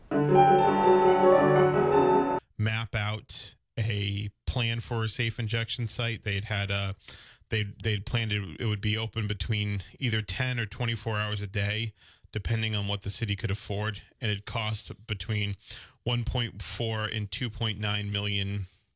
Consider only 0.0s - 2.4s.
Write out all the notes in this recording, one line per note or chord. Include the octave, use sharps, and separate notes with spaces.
D3
F#3
G5
F#3
A5
G2
F#3 A5
F#3
F#5
F#3 C#5
D5
D3
F#3 F#5
E2
C#3 A5
E2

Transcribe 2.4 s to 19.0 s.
map out a plan for a safe injection site. They'd had a they they'd planned it, it would be open between either 10 or 24 hours a day depending on what the city could afford, and it cost between 1.4 and 2.9 million,